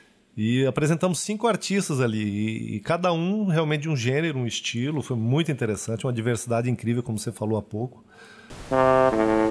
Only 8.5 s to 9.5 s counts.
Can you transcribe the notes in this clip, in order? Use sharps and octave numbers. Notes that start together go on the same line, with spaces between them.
C3
A2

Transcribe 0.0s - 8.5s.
E apresentamos cinco artistas ali, e, e, cada um realmente de um gênero, um estilo, foi muito interessante, uma diversidade incrível, como você falou há pouco.